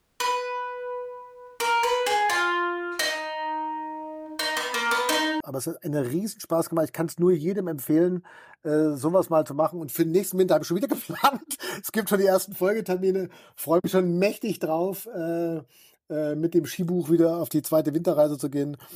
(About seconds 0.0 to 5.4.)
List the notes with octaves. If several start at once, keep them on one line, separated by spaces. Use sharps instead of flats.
B4
A#4
B4
G#4
F4
D#4
D#4
B3
A#3
B3
D#4